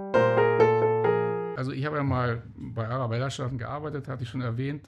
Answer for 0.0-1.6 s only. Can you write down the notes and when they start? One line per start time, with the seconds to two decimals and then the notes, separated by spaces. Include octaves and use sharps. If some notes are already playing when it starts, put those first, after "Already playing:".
Already playing: G3
0.14 A#2 A#4 C5
0.37 G#4 A#4
0.59 A#2 A4
0.82 A4
1.04 F3 G#4 A#4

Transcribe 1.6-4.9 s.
Also ich habe ja mal bei Arabella Staaten gearbeitet, hatte ich schon erwähnt.